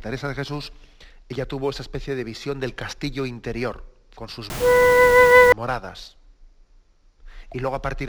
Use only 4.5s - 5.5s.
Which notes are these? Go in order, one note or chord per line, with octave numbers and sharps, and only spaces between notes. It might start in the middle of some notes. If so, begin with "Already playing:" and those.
B4